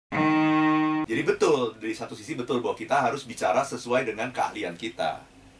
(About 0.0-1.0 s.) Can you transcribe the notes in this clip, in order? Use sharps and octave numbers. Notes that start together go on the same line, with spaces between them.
D#3